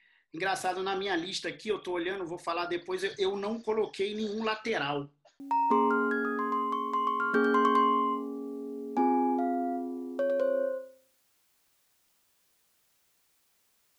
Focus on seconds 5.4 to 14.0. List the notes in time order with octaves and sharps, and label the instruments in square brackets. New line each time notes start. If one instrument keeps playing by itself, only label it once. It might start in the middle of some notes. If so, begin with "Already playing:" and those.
Already playing: [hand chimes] C#4
A#5
A#3 C#4 G#4 C6
F6
G#6
D#6
C6
C6
C#6
C6
C#6
F6
A#3 C#4 G#4 G6
G6
C6
C#6
C6
C4 F4 G#4 G#5
F5
C#5
C#5
C5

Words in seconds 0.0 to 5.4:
Engraçado, na minha lista aqui, eu tô olhando, vou falar depois, eu não coloquei nenhum lateral.